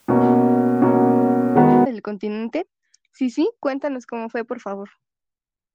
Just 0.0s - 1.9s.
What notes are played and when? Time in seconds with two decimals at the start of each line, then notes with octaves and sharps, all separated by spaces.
0.08 B2 A#3 C#4 F#4
0.81 B2 A#3 C#4 F#4
1.55 D#3 G#3 B3 F#4 B4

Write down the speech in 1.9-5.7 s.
del continente? Sí, sí, cuéntanos cómo fue, por favor.